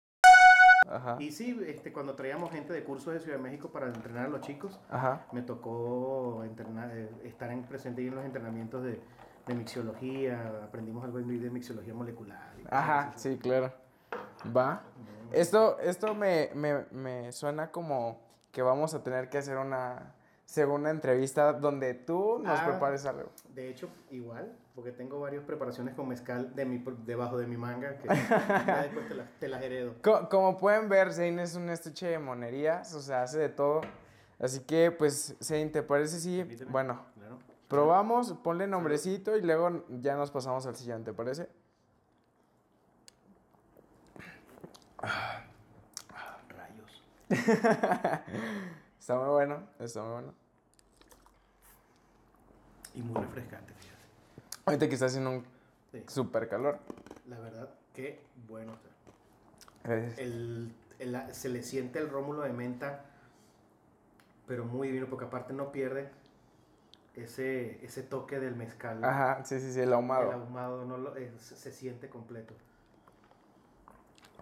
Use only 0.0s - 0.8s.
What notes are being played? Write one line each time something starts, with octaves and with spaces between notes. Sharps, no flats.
F#5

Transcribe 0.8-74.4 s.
Ajá. Y sí, este, cuando traíamos gente de cursos de Ciudad de México para entrenar a los chicos, Ajá. me tocó entrenar, eh, estar en, presente en los entrenamientos de, de mixiología, aprendimos algo de mixiología molecular. Ajá, sí, claro. Va. Esto, esto me, me, me suena como que vamos a tener que hacer una segunda entrevista donde tú nos Ah. prepares algo. De hecho, igual, porque tengo varias preparaciones con mezcal de mi, debajo de mi manga que ya después te te las heredo. Co- como pueden ver, Zane es un estuche de monerías, o sea, hace de todo. Así que, pues, Zane, ¿te parece si, Permíteme. bueno, Claro. Probamos, ponle nombrecito y luego ya nos pasamos al siguiente, ¿te parece? Rayos. Está muy bueno, está muy bueno. Y muy refrescante, fíjate. Ahorita que está haciendo un Sí. super calor. La verdad, qué bueno está. Eh, El, el- se le siente el rómulo de menta, pero muy bien, porque aparte no pierde ese, ese toque del mezcal. Ajá, sí, sí, sí, el El ahumado. ahumado no lo- se, siente completo.